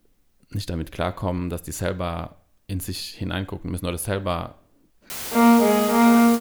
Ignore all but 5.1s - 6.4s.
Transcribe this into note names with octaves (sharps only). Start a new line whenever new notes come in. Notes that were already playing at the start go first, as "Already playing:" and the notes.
A#3
G#3
A#3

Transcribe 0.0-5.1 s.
nicht damit klarkommen, dass die selber in sich hineingucken müssen oder selber